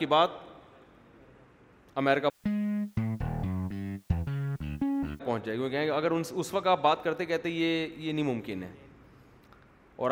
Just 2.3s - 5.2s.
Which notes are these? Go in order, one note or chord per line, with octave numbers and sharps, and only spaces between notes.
G#3
A2
D#1
F#2
G2
E2
C#3
D2
C#4
D2